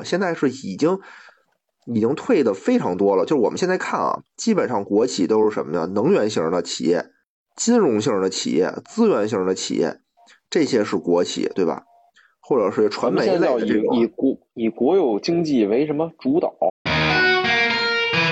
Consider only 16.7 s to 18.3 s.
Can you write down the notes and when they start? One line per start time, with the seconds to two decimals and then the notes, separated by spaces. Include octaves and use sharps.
16.86 D#2
17.09 F#4
17.45 A#3
17.71 A#4
18.14 E3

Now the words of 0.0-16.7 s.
现在是已经已经退的非常多了。就是我们现在看啊，基本上国企都是什么呀？能源型的企业、金融型的企业、资源型的企业，这些是国企，对吧？或者是传媒类的这种，以国以国有经济为什么主导